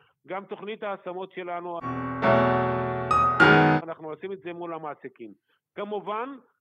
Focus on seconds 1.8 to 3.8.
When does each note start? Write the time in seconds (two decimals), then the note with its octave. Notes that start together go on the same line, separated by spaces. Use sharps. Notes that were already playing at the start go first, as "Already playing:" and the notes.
Already playing: E2 B2 C4 C#6
2.22 E2 B2 F#3 A3
3.11 D#6
3.40 F#2 D#3 G#3 B3 F6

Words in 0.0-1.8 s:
גם תוכנית ההשמות שלנו,